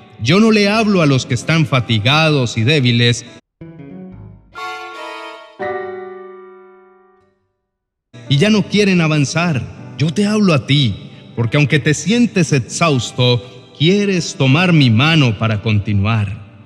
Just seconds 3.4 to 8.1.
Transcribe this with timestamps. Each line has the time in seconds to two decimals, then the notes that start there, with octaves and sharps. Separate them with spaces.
3.61 E3
3.79 C#3
3.91 F#3
4.12 G#1
4.55 F4 A4 F#5 C#6 F6
4.94 E4 A4 A#4 D#5
5.59 G3 F#4 D5 A#6 B6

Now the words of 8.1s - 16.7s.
y ya no quieren avanzar. Yo te hablo a ti, porque aunque te sientes exhausto, quieres tomar mi mano para continuar.